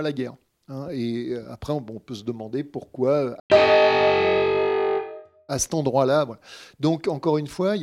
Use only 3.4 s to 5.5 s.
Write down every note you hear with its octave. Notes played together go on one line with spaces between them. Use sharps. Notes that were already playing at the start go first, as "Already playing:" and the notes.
G4 A4 D#5